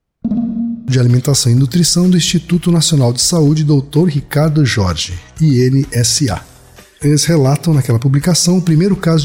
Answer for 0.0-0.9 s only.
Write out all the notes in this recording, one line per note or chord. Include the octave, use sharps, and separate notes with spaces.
A#3
G#3
A#3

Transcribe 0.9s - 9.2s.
de Alimentação e Nutrição do Instituto Nacional de Saúde, Dr. Ricardo Jorge, INSA. Eles relatam naquela publicação o primeiro caso